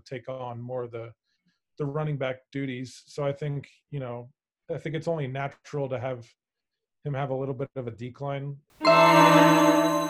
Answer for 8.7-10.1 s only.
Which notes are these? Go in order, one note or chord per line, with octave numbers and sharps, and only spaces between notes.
E3 D4 D#4 E5 C6